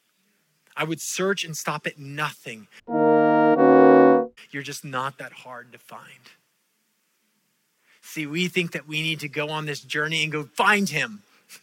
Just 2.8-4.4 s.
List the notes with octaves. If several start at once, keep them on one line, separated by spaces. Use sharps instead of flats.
D#3 A#3 D#4 A#4
D#3 A#3 C#4 F#4 B4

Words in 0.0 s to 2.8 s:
I would search and stop at nothing.